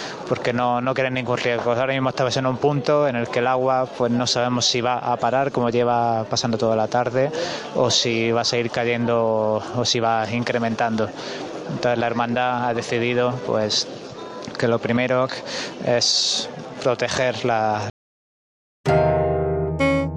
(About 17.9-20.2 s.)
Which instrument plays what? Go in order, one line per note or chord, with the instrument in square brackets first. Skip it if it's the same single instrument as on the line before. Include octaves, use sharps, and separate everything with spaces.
[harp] E2 D#3 [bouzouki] C3 F5
[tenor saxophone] C#4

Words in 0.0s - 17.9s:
porque no, no quieren ningún riesgo. Ahora mismo estamos en un punto en el que el agua pues no sabemos si va a parar como lleva pasando toda la tarde o si va a seguir cayendo o si va incrementando. Entonces la hermandad ha decidido pues que lo primero es proteger la,